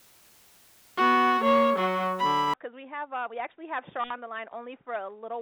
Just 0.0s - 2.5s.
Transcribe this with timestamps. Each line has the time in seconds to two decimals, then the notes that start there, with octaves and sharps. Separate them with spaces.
0.97 B3 F#4
1.41 A#3 C#5
1.76 F#3 F#4
2.19 D3 B5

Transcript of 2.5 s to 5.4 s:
Because we have uh, we actually have Shar on the line only for a little